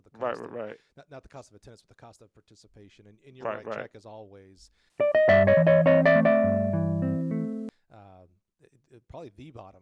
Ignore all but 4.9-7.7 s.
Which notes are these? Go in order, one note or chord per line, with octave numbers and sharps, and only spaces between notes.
D5
D#5
G2 D5 E5
C#5 D#5
E3
C#5 D#5
C4 C#5 D#5
D5 E5
A3
D5 E5
G2
E3
C4
A3